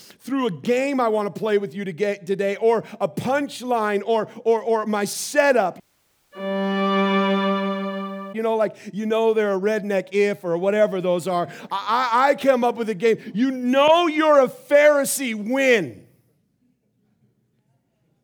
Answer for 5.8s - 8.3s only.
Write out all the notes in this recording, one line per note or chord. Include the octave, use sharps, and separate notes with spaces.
G3 D5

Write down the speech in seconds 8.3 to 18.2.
You know, like, you know, they're a redneck if, or whatever those are. I, I came up with a game. You know, you're a Pharisee when.